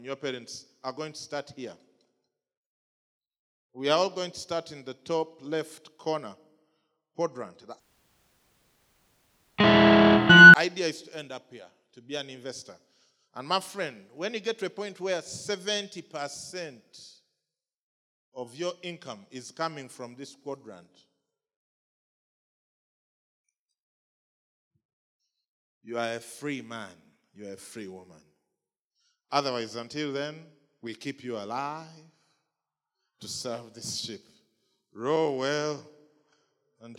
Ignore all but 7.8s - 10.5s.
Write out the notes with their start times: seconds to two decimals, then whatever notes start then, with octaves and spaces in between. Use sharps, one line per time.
9.60 G#3 E4
10.29 F3 F#6